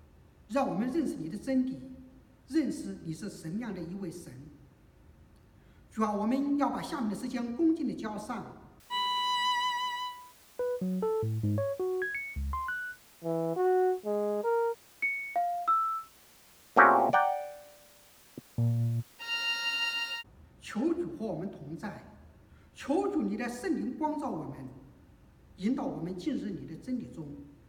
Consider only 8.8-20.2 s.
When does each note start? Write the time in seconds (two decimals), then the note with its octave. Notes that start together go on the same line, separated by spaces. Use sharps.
8.91 B5
10.59 B4
10.81 F#3
11.02 A4
11.23 A2
11.43 G#2
11.58 C#5
11.80 F#4
12.02 G#6
12.15 C#7
12.36 C#2
12.53 C6
12.68 F#6
13.24 E3
13.56 F#4
14.05 G#3
14.44 A#4
15.02 C#7
15.36 F5
15.68 E6
16.76 A#2 A3 C4 C#4 F#4 G4
17.13 D5 F#5 G5 A#5
18.58 A#2
19.22 A#5 F6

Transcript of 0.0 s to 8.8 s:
让我们认识你的真理，认识你是什么样的一位神。主啊，我们要把下面的时间恭敬的交上，